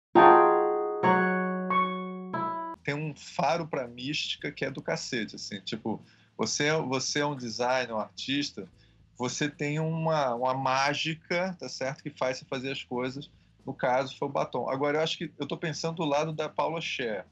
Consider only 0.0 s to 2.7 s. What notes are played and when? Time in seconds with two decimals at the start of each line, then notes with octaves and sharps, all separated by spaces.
0.15 D#4 F4 F#4 G#4 G5 A5
1.03 F#3 C#5 F#5
1.70 C#6
2.33 E4